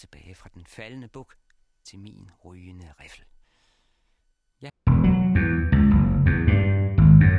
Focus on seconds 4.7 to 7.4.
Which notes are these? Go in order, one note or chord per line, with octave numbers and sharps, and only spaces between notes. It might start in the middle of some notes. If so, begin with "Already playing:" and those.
E1
F#3
E2
C#2
F#1
E2
G2
G#1
F#2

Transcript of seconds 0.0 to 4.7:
tilbage fra den faldende buk til min rygende riffel. Jeg